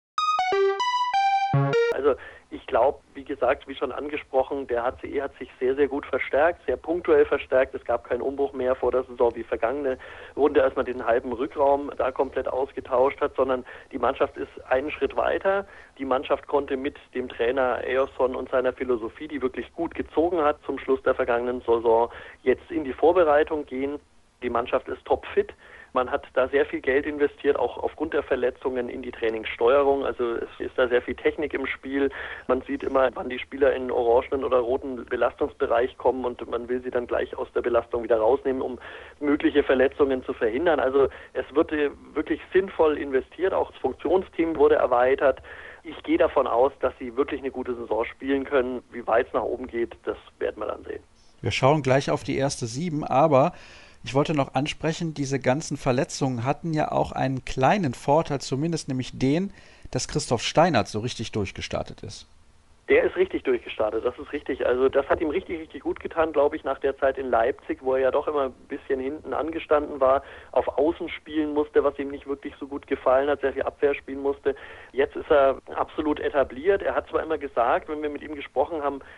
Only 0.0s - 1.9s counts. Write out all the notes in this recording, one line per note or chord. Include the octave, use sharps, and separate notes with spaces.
D#6
F#5
G4
B5
G5
C#3
A#4